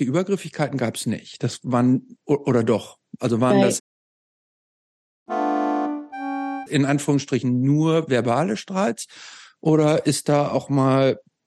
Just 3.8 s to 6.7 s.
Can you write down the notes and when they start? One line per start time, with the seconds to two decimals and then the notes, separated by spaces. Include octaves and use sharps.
5.29 A3 B3 D4 F4
6.12 C#4 G5